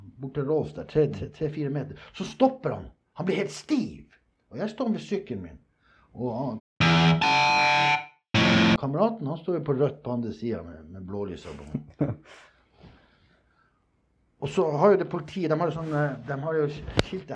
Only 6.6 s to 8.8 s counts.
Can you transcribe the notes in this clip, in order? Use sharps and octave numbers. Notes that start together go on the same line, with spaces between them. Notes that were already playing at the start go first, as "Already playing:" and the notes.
E2
F#5 A5
F2 A2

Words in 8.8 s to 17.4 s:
kameraten han står jo på rødt på andre sida med, med blålysa på. Og så har jo det politiet De har jo, sånn, de har jo skiltet